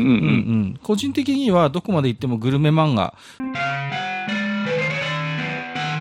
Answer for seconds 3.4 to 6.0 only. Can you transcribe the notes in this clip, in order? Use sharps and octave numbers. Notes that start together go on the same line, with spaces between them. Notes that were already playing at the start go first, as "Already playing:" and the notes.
Already playing: C4
C#3 F5
G3 F#5
G#3 D5
D#3 B4
C5
C#5
D#3 D5
B3
D#3 F#5